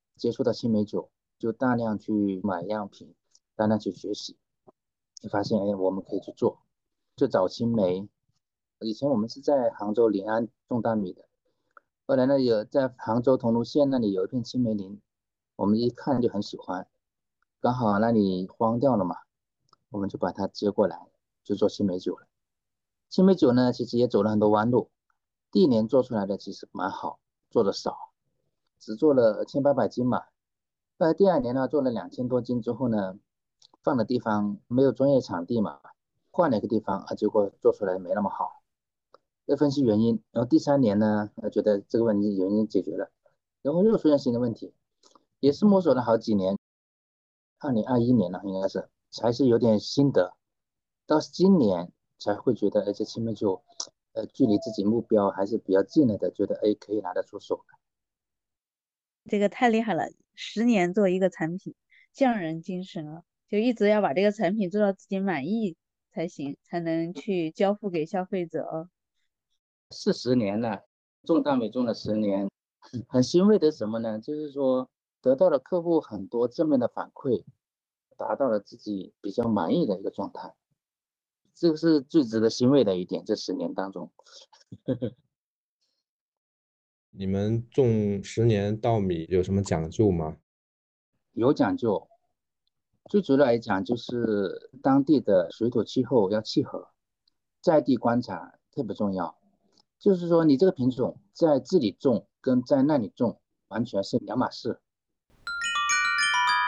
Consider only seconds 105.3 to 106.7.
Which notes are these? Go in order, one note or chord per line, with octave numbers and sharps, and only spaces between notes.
F6
A#6 D#7 F#7
D6
F#6 A#6 D7
F6
A6 D7 G7
B5
D#6 G#6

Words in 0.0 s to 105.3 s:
接触到青梅酒，就大量去买样品，大量去学习，就发现，哎，我们可以去做，就找青梅。以前我们是在杭州临安种大米的，后来呢，有在杭州桐庐县那里有一片青梅林，我们一看就很喜欢。刚好那里荒掉了嘛，我们就把它接过来，就做青梅酒了。青梅酒呢，其实也走了很多弯路。第一年做出来的其实蛮好，做的少，只做了千八百斤嘛。呃第二年呢，做了两千多斤之后呢，放的地方没有专业场地嘛，换了一个地方啊，结果做出来没那么好。要分析原因，然后第三年呢，觉得这个问题原因解决了，然后又出现新的问题，也是摸索了好几年。二零二一年了，应该是才是有点心得，到今年才会觉得，而且青梅酒，呃，距离自己目标还是比较近了的，觉得哎，可以拿得出手。这个太厉害了，十年做一个产品，匠人精神啊，就一直要把这个产品做到自己满意才行，才能去交付给消费者哦。是十年了，种大米种了十年，很欣慰的什么呢？就是说。得到了客户很多正面的反馈，达到了自己比较满意的一个状态，这个是最值得欣慰的一点。这十年当中，你们种十年稻米有什么讲究吗？有讲究，最主要来讲就是当地的水土气候要契合，在地观察特别重要。就是说，你这个品种在这里种跟在那里种完全是两码事。